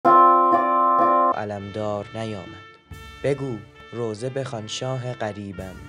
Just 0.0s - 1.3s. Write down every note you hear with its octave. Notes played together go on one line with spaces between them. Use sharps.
C4 F4 D5
C4 F4 D5
C4 F4 D5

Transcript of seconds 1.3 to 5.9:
علمدار نیامد. بگو روزه بخوان شاه غریبم